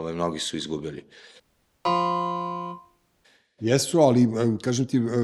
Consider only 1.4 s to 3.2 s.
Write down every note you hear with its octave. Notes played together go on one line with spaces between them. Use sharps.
F3 B5 C6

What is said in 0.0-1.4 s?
ovaj, mnogi su izgubili.